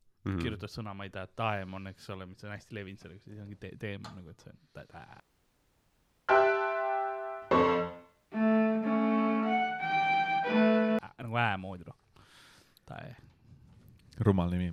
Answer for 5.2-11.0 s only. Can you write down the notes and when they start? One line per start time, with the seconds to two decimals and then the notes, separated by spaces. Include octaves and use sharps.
6.29 G4 E5 G5 A5 C6 F#6
7.51 F2 A4 C5 C#6
8.33 A3
8.83 A3 C#4
9.45 F#5
9.80 G5
10.45 A3 B4